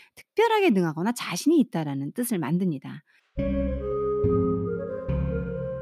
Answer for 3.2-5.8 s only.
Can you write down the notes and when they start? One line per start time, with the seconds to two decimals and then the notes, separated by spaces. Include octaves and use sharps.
3.37 C2 C3 G3 C#4 C#5
3.51 C#5
3.66 C5
3.80 G#4
4.23 G#2 F3 C4
4.66 A#4
4.78 C#5
4.87 C5
5.08 C#2 C3 F3 C5
5.30 A#4
5.47 A#4
5.51 C5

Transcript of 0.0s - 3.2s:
특별하게 능하거나 자신이 있다라는 뜻을 만듭니다.